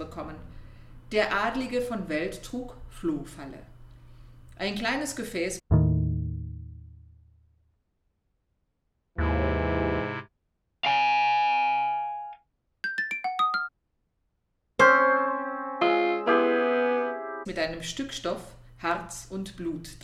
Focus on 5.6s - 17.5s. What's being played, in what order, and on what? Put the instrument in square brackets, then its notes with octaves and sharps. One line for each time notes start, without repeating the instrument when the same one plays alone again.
[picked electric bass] D#2 A2 D#3
[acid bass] D#2 [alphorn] G#2 [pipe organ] C3 E4 [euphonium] E3
[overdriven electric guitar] F5 G#5
[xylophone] G6
A6
D7
F#5
D#6
F6
[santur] C4 C#4 [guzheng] C5
[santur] G#3 E6 [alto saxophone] F4
[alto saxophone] B3 [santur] E4 G4 G#4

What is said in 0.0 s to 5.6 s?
bekommen. Der Adlige von Welt trug Flohfalle. Ein kleines Gefäß